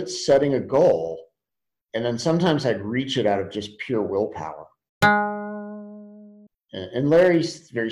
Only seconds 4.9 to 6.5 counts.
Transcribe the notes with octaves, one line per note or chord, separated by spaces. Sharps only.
G#3